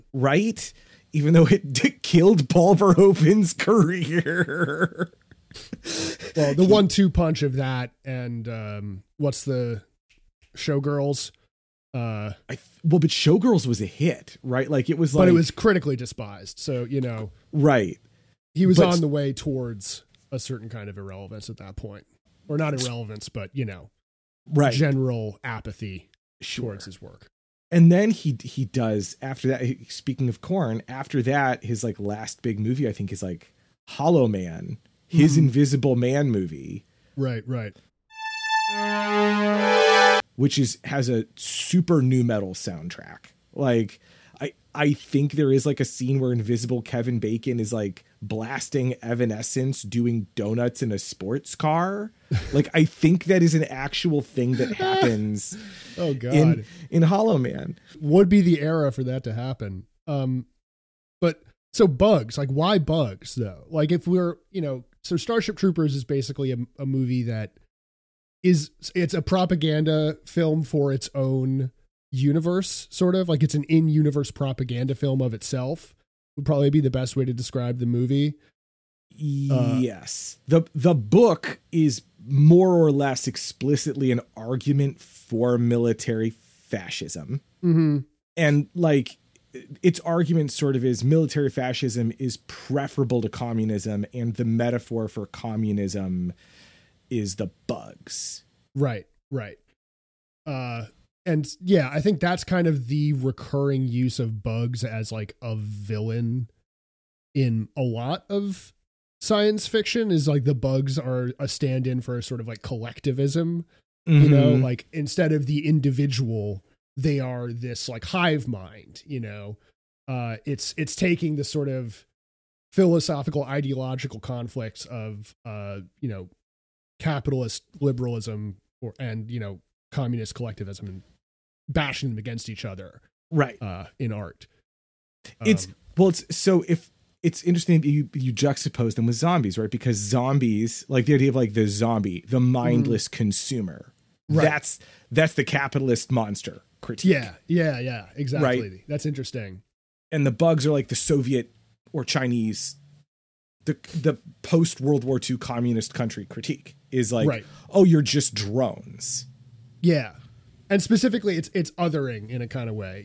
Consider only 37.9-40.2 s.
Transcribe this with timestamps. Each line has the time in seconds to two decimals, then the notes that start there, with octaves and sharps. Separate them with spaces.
38.09 A5
38.67 G#3
39.50 A4 B4 D5 G5 G#5